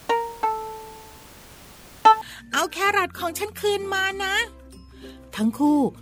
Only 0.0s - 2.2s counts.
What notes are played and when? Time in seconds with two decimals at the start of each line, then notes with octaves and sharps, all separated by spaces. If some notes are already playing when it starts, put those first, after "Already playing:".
0.09 A#4
0.43 A4
2.05 A4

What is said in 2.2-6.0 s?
เอาแครอทของฉันคืนมานะทั้งคู่